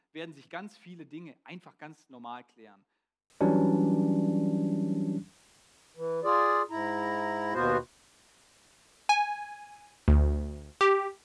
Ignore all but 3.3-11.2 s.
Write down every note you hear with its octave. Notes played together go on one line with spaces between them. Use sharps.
E3 F#3 G3 C#4 D4
E3
F4 G#4 D5
G#2 E4 A#5
D#2 B2 B3 F4 F#4 C5
G#5
D2
G4